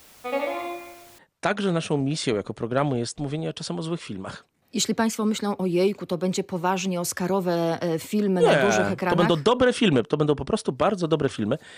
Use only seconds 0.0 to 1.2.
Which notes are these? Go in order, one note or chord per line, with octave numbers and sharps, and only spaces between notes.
B3
C#4
D4
F4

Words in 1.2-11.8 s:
Także naszą misją jako programu jest mówienie czasem o złych filmach. Jeśli Państwo myślą o jejku, to będzie poważnie Oscarowe e, filmy Nie, na dużych ekranach? to będą dobre filmy, to będą po prostu bardzo dobre filmy,